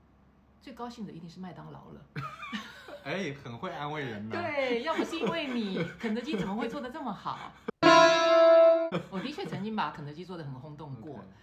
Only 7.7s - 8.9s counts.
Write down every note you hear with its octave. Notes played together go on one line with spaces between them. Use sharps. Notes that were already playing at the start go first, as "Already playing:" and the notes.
E4 F4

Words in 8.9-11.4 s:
我的确曾经把肯德基做的很轰动过。